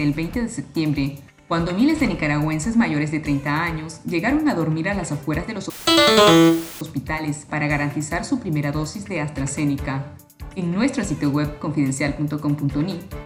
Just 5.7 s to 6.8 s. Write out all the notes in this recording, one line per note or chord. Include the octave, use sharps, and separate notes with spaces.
E4
D4
A3
G#3
E3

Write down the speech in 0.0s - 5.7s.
el 20 de septiembre, cuando miles de nicaragüenses mayores de 30 años llegaron a dormir a las afueras de los